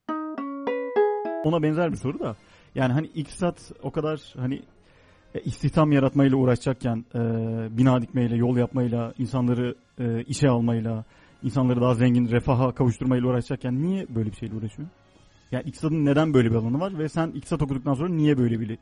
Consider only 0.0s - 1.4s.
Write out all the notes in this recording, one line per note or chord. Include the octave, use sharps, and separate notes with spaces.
D#4
C#4
B4
G#4
E4